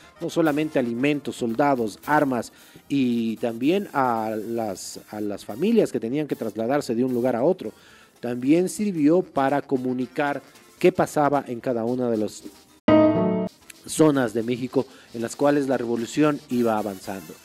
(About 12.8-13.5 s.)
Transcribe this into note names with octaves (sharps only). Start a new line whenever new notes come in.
A2 D#4
F#3 A3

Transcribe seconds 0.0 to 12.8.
no solamente alimentos, soldados, armas y también a las, a las familias que tenían que trasladarse de un lugar a otro. También sirvió para comunicar qué pasaba en cada una de las